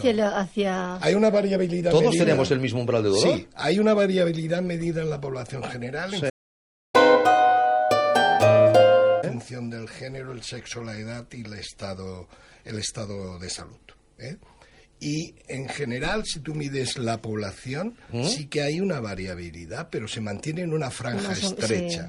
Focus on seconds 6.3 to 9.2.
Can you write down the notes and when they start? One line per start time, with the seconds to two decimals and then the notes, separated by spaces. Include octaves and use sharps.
6.95 C#3 C4 D#4 B4 C5 F5
7.25 D#5 F#5
7.91 D5
8.15 E2 G5 A5
8.40 A2 D5 D#5
8.74 C5 F5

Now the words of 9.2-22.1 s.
función del género, el sexo, la edad y el estado, el estado de salud. ¿eh? Y en general, si tú mides la población, ¿Mm? sí que hay una variabilidad, pero se mantiene en una franja estrecha.